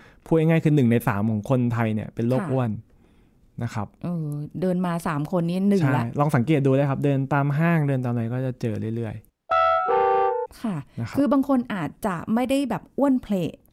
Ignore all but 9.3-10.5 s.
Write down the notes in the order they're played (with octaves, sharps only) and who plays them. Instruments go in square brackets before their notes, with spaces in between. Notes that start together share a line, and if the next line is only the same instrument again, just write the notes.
[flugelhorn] E5 [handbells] F#5 E6 F6
[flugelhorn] G4 [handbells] A#4 B4 A5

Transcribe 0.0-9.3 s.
พูดง่ายๆคือหนึ่งในสามของคนไทยเนี่ยเป็นโรคอ้วนนะครับเออเดินมาสามคนนี้หนึ่งใช่ละลองสังเกตดูเลยครับ เดินตามห้างเดินตามอะไรก็จะเจอเรื่อย